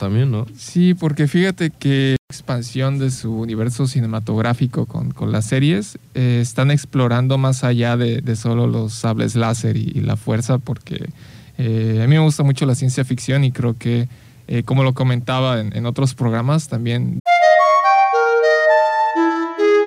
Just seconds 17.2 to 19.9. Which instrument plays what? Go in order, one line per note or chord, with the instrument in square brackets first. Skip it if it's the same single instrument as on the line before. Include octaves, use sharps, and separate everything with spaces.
[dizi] F5
D#5
C#6
G5
A#4
D#5
A5
E4
G#4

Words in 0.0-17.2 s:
también, ¿no? Sí, porque fíjate que expansión de su universo cinematográfico con, con las series eh, están explorando más allá de, solo los sables láser y, la fuerza, porque eh, a mí me gusta mucho la ciencia ficción y creo que, como lo comentaba en, otros programas, también